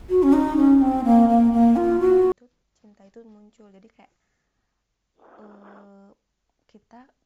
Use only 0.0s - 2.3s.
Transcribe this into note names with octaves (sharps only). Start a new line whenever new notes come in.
F#4
C#4
D#4
C#4
C4
A#3
A#3
A#3
F4
F#4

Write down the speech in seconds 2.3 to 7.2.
tuh cinta itu muncul. Jadi kayak eh, kita